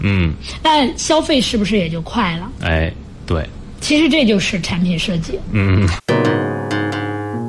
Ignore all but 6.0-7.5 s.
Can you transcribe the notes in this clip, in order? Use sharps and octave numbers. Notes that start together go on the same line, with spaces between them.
A#2 C#3 F#3 B3 D#4
G#2
G#2
G#2
A#2